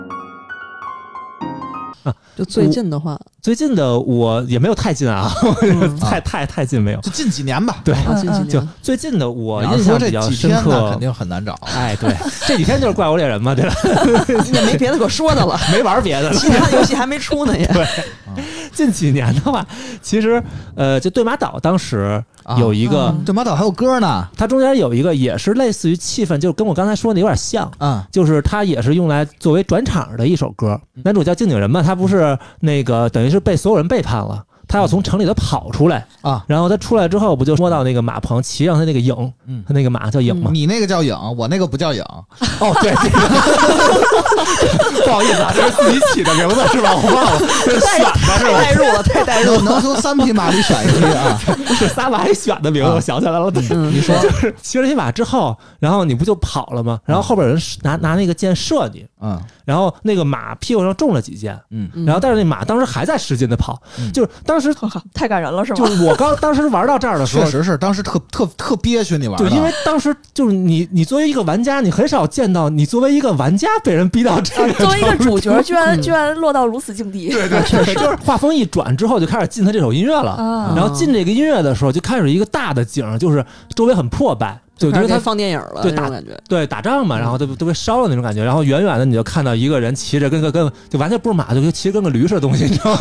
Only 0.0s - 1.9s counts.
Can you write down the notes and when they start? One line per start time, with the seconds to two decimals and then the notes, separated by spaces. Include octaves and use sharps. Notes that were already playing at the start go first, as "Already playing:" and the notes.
Already playing: G#1 F#2 A#3 C#4 F6
0.10 C#6
0.19 D#6
0.49 F#6
0.61 F6
0.82 C#6
0.87 C6
1.15 C6
1.41 F2 C#3 F3 C4 D#4 A#5
1.61 C6
1.74 D#6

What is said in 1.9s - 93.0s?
就最近的话，最近的我也没有太近啊，嗯 太太太近没有。就近几年吧。对，啊，近几就年最近的我印象比较说这几深刻肯，定很难找。哎，对，这几天就是怪物猎人嘛，对吧？也没别的可说的了，没玩别的了。其他游戏还没出呢也。近几年的话，其实呃，就对马岛当时啊。有一个，嗯。对马岛还有歌呢。它中间有一个也是类似于气氛，就跟我刚才说的有点像。嗯。就是它也是用来作为转场的一首歌，男主叫静景人嘛，他不是那个等于是被所有人背叛了，他要从城里头跑出来，啊，然后他出来之后不就摸到那个马棚，骑上他那个影，嗯他那个马叫影吗，你那个叫影，我那个不叫影。哦，对，这个不好意思啊，这是自己起的名字是吧？我忘了，这是选的是吧？代入了，太代入了。能能从三匹马里选一匹啊？是仨马里选的名字，啊我想起来了，你说， 就是骑了一马之后，然后你不就跑了吗？然后后边有人拿拿那个箭射你，嗯然后那个马屁股上中了几箭，嗯嗯然后但是那马当时还在使劲的跑，嗯就是当时太感人了，是吗？就是我刚当时玩到这儿的时候确。实是，当时特特特憋屈，你玩对，因为当时就是你，你作为一个玩家，你很少见到你作为一个玩家被人逼到这个作为一个主角，居然嗯。居然落到如此境地，对对， 确实就是画风一转之后就开始进他这首音乐了，啊。然后进这个音乐的时候就开始一个大的景儿，就是周围很破败，就因为他开始放电影了对打那种感觉。对打仗嘛，然后都都被烧了那种感觉，然后远远的你就看到一个人骑着跟个跟就完全不是马，就跟騎着跟个驴似的东西，你知道吗？